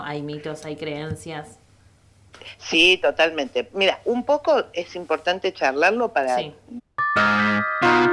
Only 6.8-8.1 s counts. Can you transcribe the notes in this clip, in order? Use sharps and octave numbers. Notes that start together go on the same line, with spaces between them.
D6 A6
G#2 D#5 F6 G#6
F6 G6 B6
B2 D#4 F4